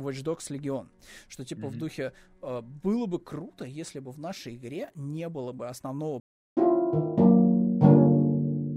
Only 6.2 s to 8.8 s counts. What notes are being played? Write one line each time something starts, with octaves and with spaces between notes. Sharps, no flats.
C#4 E4 F4 G4
D#3
F#3 A#3 D4
D3 G3 A#3 C#4 F4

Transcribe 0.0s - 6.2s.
Watch Dogs Legion. Что, типа, mm-hmm. в духе, э, было бы круто, если бы в нашей игре не было бы основного